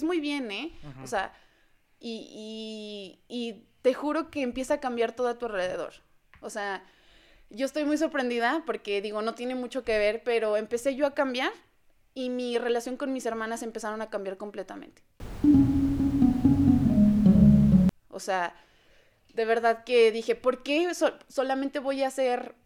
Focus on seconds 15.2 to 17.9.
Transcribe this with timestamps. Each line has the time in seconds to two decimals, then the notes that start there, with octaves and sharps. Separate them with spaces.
15.44 D4
15.54 E2 B2 C#4
15.99 C#4
16.22 B3
16.44 F#2 C#3 C#4
16.68 B3
16.85 A3
16.90 G#3
17.26 F#3
17.35 D2 D3 G#3
17.72 F#3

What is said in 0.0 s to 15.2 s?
muy bien, ¿eh? O sea, y, y, y te juro que empieza a cambiar todo a tu alrededor. O sea, yo estoy muy sorprendida porque digo, no tiene mucho que ver, pero empecé yo a cambiar y mi relación con mis hermanas empezaron a cambiar completamente.